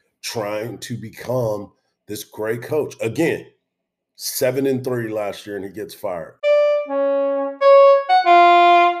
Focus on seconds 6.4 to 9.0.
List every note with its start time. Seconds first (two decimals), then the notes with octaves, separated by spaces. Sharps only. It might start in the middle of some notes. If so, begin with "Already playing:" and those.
6.43 D5
6.88 C#4
7.61 C#5
8.09 F#5
8.26 F4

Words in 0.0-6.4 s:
trying to become this great coach. Again, seven and three last year, and he gets fired.